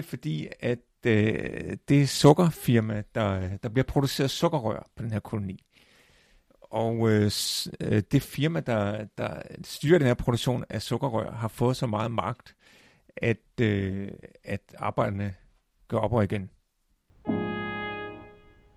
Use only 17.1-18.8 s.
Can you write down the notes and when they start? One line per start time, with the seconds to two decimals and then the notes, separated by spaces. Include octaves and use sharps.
17.27 A#1 G#2 F3 G#4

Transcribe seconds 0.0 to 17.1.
fordi, at øh, det sukkerfirma, der, der bliver produceret sukkerrør på den her koloni. Og øh, øh, det firma, der, der styrer den her produktion af sukkerrør, har fået så meget magt, at, øh, at arbejderne gør oprør igen.